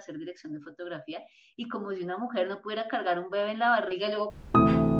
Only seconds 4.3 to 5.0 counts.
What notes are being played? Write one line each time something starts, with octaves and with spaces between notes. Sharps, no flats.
D2 C3 E3 A3 D#6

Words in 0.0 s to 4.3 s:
hacer dirección de fotografía, y como si una mujer no pudiera cargar un bebé en la barriga y luego